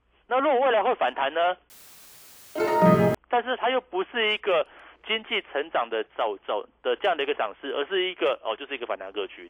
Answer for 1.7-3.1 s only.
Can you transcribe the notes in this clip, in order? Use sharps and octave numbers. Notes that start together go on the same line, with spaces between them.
D#4 F4 A4
D#5 A#5
A2 C3 F3 G3 D#5
G#4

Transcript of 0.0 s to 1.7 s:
那如果未来会反弹呢？